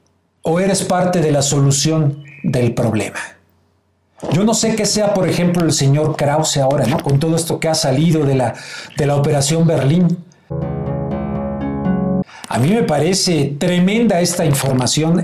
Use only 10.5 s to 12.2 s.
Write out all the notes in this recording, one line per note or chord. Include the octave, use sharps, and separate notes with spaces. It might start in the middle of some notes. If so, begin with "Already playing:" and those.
Already playing: E2 C#3 E3
C#2
C#3
C#2
C#3
C#4
F#3